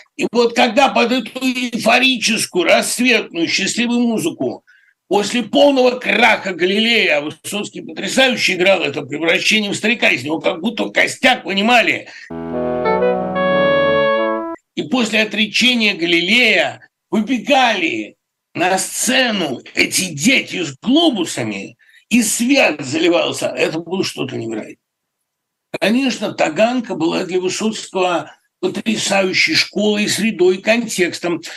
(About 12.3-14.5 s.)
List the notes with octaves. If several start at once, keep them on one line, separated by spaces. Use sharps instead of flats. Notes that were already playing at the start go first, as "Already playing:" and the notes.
Already playing: E2
B2
F#3 A4
B4
E2
C#5
D3
A3
E4